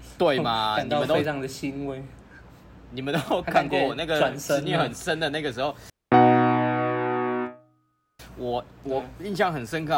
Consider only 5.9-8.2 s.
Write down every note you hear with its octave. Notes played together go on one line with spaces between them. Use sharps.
B2 D#4 F#5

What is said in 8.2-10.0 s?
我我印象很深刻。